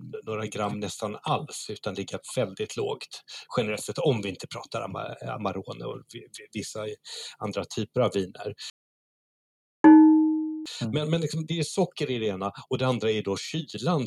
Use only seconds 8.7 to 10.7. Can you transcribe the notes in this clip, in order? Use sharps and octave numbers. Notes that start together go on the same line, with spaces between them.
D#4